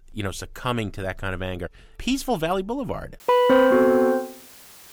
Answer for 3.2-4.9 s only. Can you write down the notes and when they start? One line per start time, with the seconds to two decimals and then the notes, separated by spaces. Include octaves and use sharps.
3.28 B4 B5
3.49 C4 C5
3.71 B3 F#4 A4